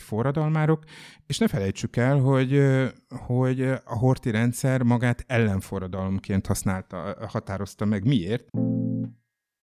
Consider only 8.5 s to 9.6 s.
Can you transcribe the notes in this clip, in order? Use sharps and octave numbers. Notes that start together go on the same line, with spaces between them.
A#2 F3 A3 C4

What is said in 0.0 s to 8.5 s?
forradalmárok, és ne felejtsük el, hogy, hogy a horti rendszer magát ellenforradalomként használta, határozta meg. Miért?